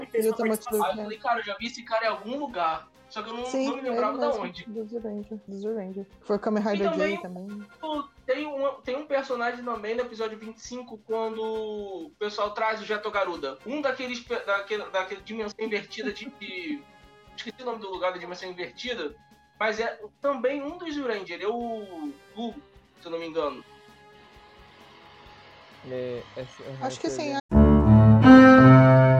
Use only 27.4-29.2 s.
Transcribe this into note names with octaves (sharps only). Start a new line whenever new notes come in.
D2
A2
C4
C3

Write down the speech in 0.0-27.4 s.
ele fez Eu uma participação. Aí eu falei, cara, eu já vi esse cara em algum lugar. Só que eu não, Sim, não me lembrava ele da onde. Do Zuranger, do Zuranger. Foi o Kamen Rider também- J também. Tem um, tem um personagem também no episódio 25, quando o pessoal traz o Jeto Garuda. Um daqueles. Daquele, daquele dimensão invertida de. de- esqueci o nome do lugar da dimensão invertida. Mas é também um dos Ranger, é o Gu, se eu não me engano. é, essa- Acho que sim, lembro.